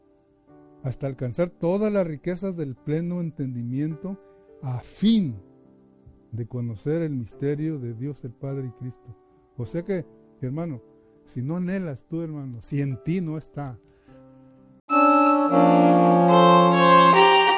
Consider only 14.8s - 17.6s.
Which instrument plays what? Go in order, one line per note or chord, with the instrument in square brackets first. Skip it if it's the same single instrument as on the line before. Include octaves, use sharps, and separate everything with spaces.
[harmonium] C#4 D4 [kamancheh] E6
[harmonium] F3 C#4 [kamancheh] A#3 D4
[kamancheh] A4 C5
C5 C#5
G4 A#5